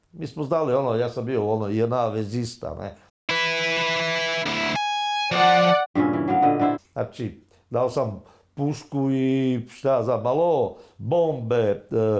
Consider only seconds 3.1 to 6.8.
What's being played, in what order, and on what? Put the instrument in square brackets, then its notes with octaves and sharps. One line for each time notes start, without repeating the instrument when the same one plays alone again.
[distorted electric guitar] E4 B4
D2 E4
G#5
[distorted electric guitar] F3 [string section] D5 F#5
[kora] G2 A#2 C#3 C#4
E3
F#3 A#3 B3 F5
A#2 D3 B4 D#5
D3 D4 E4 C5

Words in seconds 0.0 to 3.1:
Mi smo znali ono, ja sam bio ono jedna vezista, ne.